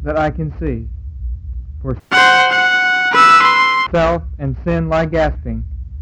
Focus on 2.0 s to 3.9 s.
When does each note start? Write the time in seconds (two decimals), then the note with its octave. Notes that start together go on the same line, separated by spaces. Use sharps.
2.12 C5 F#5
2.52 F#5
3.12 B4 E6
3.42 C6